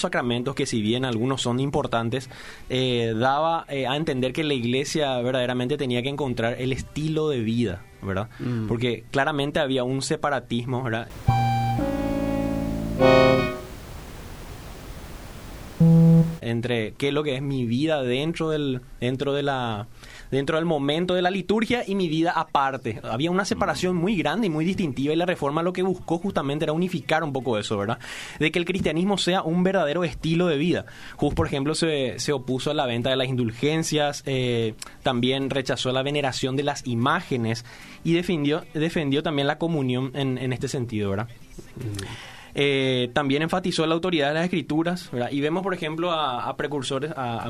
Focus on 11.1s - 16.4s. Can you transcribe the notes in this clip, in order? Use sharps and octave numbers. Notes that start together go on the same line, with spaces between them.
A#2 G5
A1 C#4 D4
C3 F#4 D#5
E3